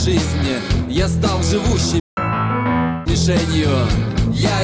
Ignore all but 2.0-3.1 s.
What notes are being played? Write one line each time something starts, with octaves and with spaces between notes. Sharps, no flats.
A1 E6
A2
B3
E2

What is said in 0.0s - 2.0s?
жизнь, я стал живущей